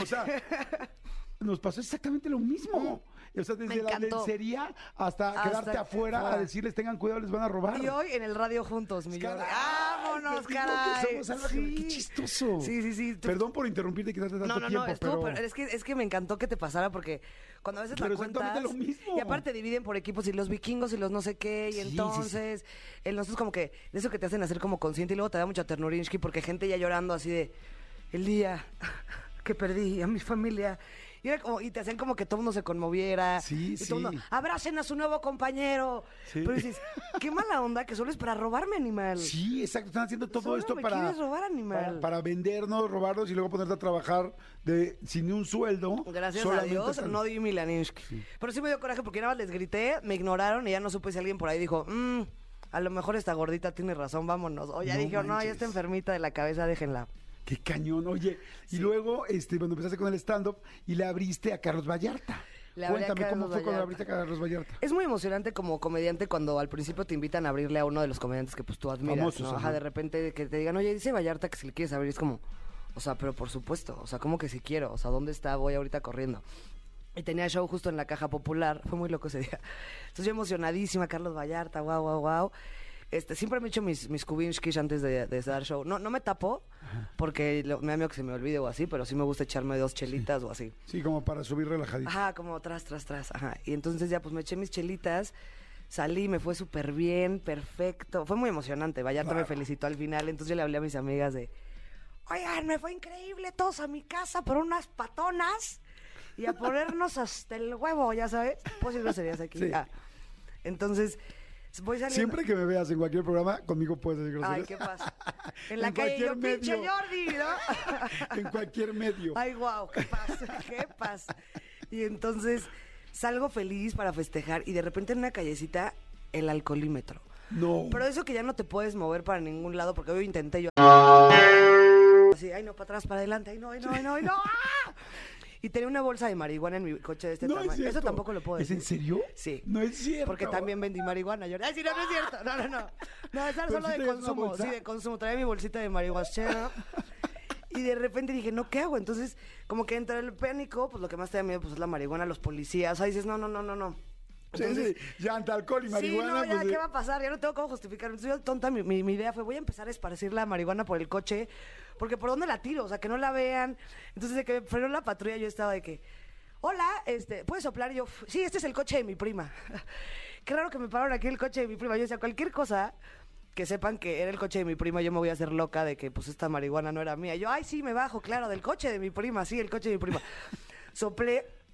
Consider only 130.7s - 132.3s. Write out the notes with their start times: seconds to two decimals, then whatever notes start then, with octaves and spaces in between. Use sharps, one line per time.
130.77 C#3
131.30 G3